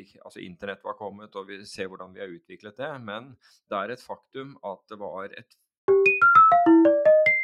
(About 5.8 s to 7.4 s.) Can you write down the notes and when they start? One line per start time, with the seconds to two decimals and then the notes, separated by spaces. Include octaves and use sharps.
5.88 G4
6.06 D#7
6.22 F6
6.35 E6
6.52 F5
6.66 E4
6.85 D5
7.05 D#5
7.26 C7